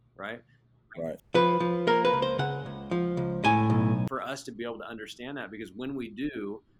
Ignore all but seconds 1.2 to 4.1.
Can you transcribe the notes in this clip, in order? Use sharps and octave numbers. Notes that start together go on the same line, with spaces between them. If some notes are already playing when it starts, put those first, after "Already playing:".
F3 B4
F3
A#3 A#4
B4
C#2
C5
C#3 F#5
C#2
F3
C#2
A2 G#5
B1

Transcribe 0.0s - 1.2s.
right? Right.